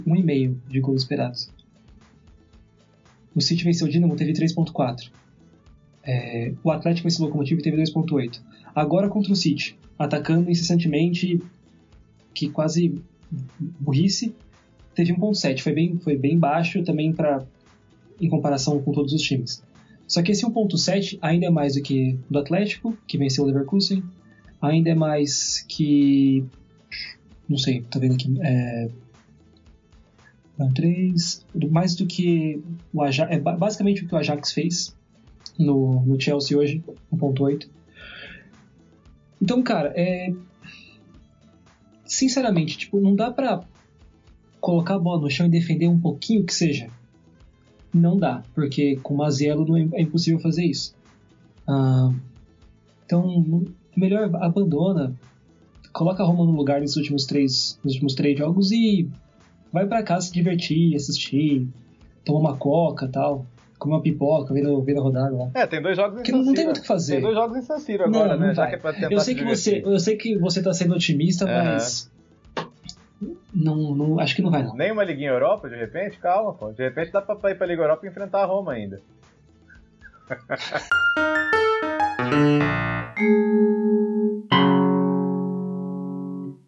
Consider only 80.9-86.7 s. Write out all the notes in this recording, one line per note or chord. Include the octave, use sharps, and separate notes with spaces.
F6
D#4
A6
A4
D#4
G#5
B2
D3
A#1
G#3 A3 G#4
C#3 F#3 B5 C6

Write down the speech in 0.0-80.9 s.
1,5 de gols esperados. O City venceu o Dinamo, teve 3.4. É, o Atlético esse locomotivo teve 2.8. Agora contra o City, atacando incessantemente, que quase burrice, teve 1.7. Foi bem, foi bem baixo também para em comparação com todos os times. Só que esse 1.7 ainda é mais do que do Atlético, que venceu o Leverkusen, ainda é mais que. Não sei, tá vendo aqui. É, não, 3. Mais do que o Ajax. É basicamente o que o Ajax fez no, no Chelsea hoje, 1.8. Então, cara, é. Sinceramente, tipo, não dá pra colocar a bola no chão e defender um pouquinho que seja. Não dá, porque com o Maziello não é, é impossível fazer isso. Ah, então, melhor abandona, coloca a Roma no lugar nesses últimos três, nos últimos três jogos e vai para casa se divertir, assistir, tomar uma coca tal comer uma pipoca, vendo, vendo a rodada lá. É, tem dois jogos em Porque não tem muito o que fazer. Tem dois jogos em San Siro agora, não, né? Já que é pra tentar eu sei que você Eu sei que você tá sendo otimista, uhum. mas... Não, não, acho que não vai não. Nem uma Liguinha Europa, de repente? Calma, pô. De repente dá pra ir pra Liga Europa e enfrentar a Roma ainda.